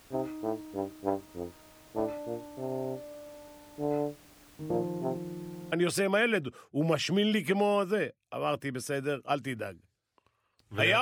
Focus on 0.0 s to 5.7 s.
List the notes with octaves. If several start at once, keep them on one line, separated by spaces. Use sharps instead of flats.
C3 D#4
A2
G2
G2
F2
A2 D4
A#2
C3
D3
D#3
A#2 F3
C3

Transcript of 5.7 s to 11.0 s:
אני עושה עם הילד? הוא משמין לי כמו זה. אמרתי, בסדר, אל תדאג. היה